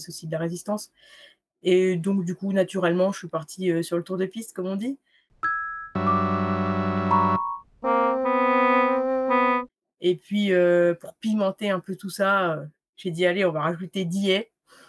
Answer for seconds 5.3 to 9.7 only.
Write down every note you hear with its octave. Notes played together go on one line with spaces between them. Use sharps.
E6 G#6
G2 F#3 E5
D6
A#5 B5 C#6
A#3 C4
B3
B3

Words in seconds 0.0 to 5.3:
c'est aussi de la résistance. Et donc du coup, naturellement, je suis partie sur le tour de piste, comme on dit.